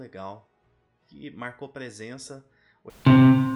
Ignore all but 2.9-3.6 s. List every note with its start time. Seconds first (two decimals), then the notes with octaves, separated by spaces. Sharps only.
3.06 C3